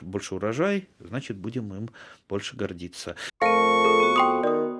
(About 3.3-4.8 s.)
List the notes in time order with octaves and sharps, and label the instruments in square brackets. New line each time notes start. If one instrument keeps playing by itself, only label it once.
[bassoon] F2 [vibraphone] A3 F4 A#4 [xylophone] F5 D#7 [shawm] C#6
[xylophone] G#4 A4
[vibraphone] B3 F#4
[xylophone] G5 C6 D#6
[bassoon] D#3 [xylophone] D5 D#6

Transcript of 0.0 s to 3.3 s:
больше урожай, значит, будем им больше гордиться.